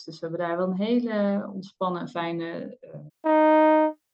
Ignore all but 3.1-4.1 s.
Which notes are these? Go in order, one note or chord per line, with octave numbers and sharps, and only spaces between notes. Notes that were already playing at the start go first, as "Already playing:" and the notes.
D#4